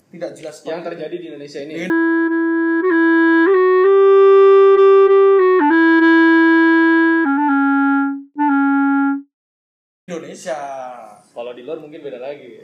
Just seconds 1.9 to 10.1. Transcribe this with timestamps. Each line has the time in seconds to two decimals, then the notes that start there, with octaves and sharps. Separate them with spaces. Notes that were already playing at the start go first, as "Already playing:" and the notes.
Already playing: E4
2.29 E4
2.83 F#4
2.91 E4
3.47 G4
3.54 F#4
3.84 G4
4.77 G4
5.08 G4
5.39 F#4
5.60 D4
5.70 E4
6.01 E4
7.25 C#4
7.38 D4
7.49 C#4
8.38 D4
8.49 C#4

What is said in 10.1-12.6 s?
Indonesia Kalau di luar mungkin beda lagi.